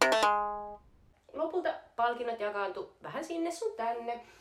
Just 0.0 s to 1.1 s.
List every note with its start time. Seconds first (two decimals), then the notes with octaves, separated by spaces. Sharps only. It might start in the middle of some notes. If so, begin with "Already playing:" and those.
0.01 C3
0.12 A3
0.23 G#3